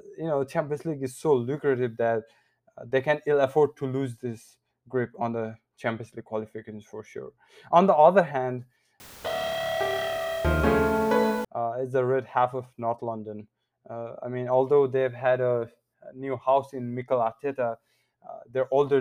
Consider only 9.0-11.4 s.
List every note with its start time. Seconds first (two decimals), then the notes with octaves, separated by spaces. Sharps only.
9.26 D#5 E5
9.81 G4
10.44 D#2 F3
10.63 C#3 F3 A3 C#4
11.11 C#4 B4